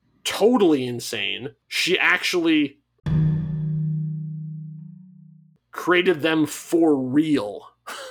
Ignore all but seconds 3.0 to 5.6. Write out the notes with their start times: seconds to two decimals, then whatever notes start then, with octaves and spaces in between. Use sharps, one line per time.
3.06 D#3 F#3